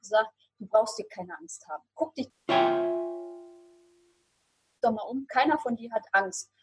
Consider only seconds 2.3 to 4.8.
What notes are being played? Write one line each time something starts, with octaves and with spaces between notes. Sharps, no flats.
F4 C#5 E5 G5 G#5